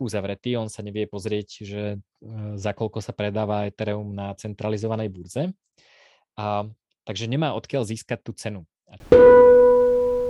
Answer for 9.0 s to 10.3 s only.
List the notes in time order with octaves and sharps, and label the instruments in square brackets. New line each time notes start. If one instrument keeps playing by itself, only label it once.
[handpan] B4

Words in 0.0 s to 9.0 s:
uzavretý, on sa nevie pozrieť, že za koľko sa predáva Ethereum na centralizovanej burze. A, takže nemá odkiaľ získať tú cenu. A